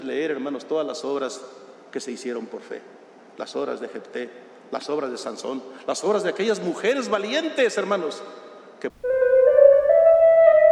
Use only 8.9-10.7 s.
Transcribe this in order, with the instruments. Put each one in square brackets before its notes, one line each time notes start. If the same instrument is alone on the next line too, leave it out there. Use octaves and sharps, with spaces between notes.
[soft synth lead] B4
C5
B4
C5
D5
C#5
D5
E5
E5
E5
E5
D#5
E5